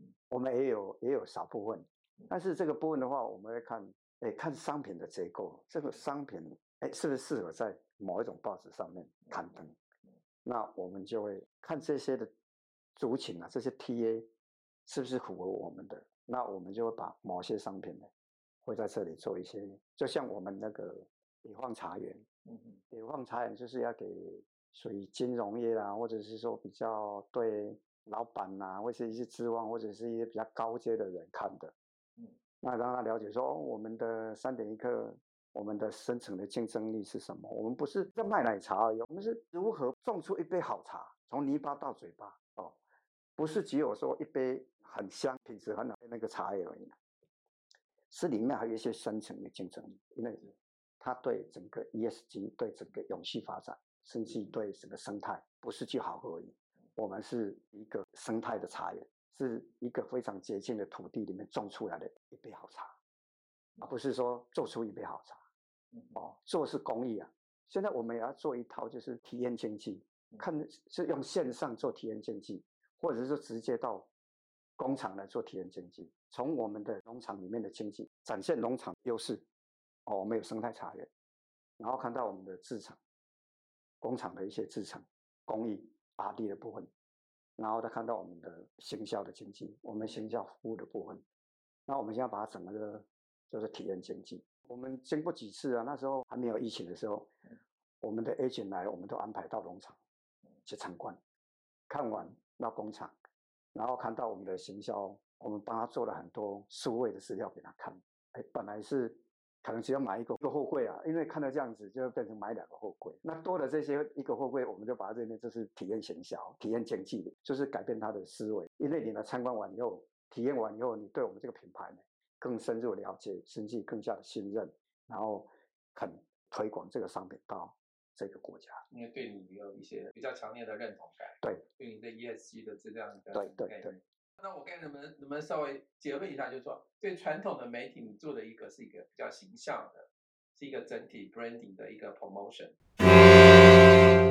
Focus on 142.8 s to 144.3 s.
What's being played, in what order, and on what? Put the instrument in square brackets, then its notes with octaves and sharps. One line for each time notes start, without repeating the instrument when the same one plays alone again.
[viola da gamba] F#2 F3 G4